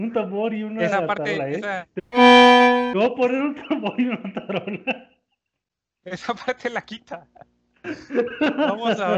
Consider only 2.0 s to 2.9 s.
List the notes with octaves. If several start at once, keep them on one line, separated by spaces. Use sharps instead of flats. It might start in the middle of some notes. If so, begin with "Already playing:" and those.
B3 G5